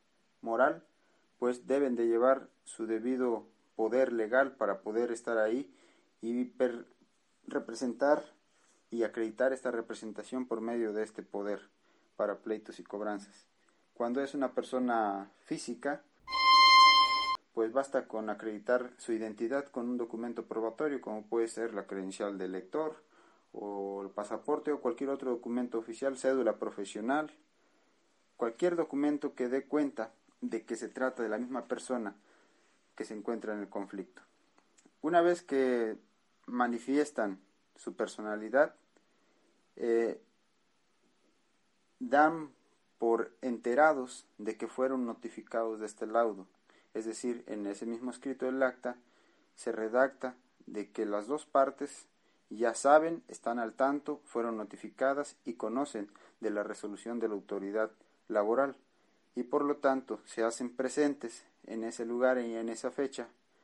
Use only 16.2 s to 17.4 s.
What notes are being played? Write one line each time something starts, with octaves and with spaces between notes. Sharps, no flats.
C6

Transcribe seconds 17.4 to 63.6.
pues basta con acreditar su identidad con un documento probatorio, como puede ser la credencial del lector, o el pasaporte, o cualquier otro documento oficial, cédula profesional, cualquier documento que dé cuenta de que se trata de la misma persona que se encuentra en el conflicto. Una vez que manifiestan su personalidad, eh, dan por enterados de que fueron notificados de este laudo. Es decir, en ese mismo escrito del acta se redacta de que las dos partes ya saben, están al tanto, fueron notificadas y conocen de la resolución de la autoridad laboral y por lo tanto se hacen presentes en ese lugar y en esa fecha